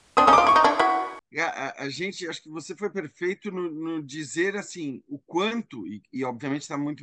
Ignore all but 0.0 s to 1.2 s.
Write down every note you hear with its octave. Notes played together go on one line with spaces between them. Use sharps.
C4 D4 D#6
C#4 D#4 D#6
F4 D6
E4 C#6
D#4
D4 E4
E4 F#4